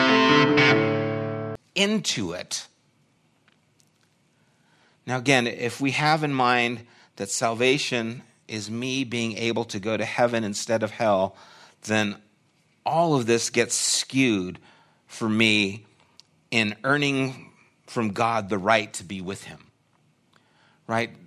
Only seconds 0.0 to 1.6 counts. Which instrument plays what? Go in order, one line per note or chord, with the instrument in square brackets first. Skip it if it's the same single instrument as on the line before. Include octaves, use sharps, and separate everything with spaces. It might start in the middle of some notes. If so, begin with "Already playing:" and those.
Already playing: [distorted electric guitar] C3 [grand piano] C4 E4
[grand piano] A3
D3
D3
[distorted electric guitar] C3
[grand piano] A2